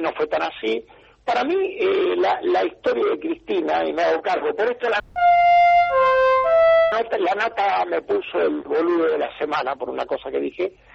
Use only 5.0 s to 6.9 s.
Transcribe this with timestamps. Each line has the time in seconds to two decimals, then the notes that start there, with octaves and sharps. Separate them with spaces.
5.17 F5
5.91 C5
6.45 E5